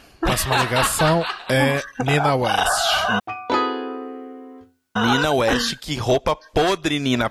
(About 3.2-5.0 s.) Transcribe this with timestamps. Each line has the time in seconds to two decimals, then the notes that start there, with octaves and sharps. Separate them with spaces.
3.27 F#5 D6 D#7
3.50 C4 E4 F#4 G#4 A4 B4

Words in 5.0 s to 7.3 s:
Nina West, que roupa podre, Nina.